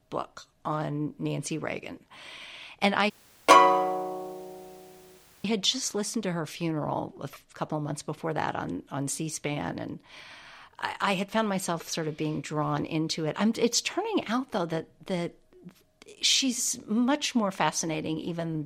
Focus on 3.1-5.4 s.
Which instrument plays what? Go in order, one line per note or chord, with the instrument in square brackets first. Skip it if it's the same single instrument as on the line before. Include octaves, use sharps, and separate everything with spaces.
[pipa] D#3 F#3 B5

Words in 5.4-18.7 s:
had just listened to her funeral a couple of months before that on on C-SPAN, and I, I had found myself sort of being drawn into it. I'm, it's turning out though that that she's much more fascinating even